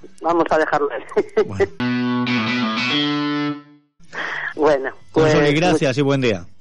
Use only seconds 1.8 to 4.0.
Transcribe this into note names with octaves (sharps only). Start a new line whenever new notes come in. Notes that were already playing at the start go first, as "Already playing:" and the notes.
Already playing: B2
B2
A2
B2
A2
B2
D3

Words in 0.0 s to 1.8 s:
vamos a dejarlo ahí.